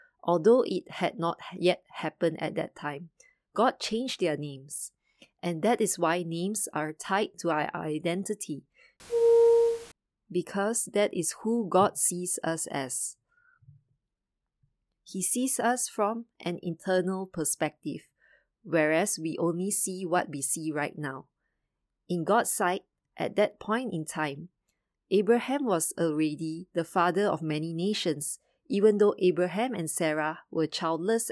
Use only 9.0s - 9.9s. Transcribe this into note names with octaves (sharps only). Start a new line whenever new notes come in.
A#4